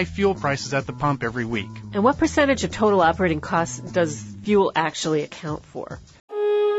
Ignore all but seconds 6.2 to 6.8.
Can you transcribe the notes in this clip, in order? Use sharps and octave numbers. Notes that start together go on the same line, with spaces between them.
G#4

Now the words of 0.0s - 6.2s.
fuel prices at the pump every week. And what percentage of total operating costs does fuel actually account for?